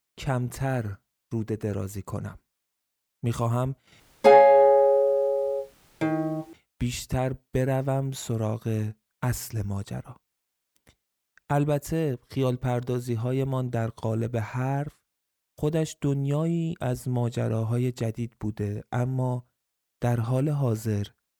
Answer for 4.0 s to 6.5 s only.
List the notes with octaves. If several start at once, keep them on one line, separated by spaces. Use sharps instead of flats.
G#4 C#5 F5 G#5
D#3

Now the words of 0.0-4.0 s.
کمتر روده درازی کنم. می‌خواهم